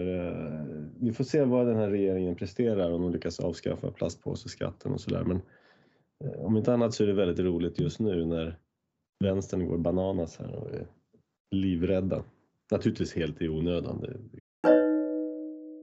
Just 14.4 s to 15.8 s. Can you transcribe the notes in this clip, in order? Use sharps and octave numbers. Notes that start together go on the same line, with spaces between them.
D#4 B4 C#5 D#5